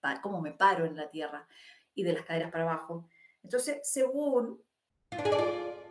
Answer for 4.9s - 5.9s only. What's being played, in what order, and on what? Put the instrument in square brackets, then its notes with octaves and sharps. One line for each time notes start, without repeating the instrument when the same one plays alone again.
[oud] F4
D4
G#4
D5
F4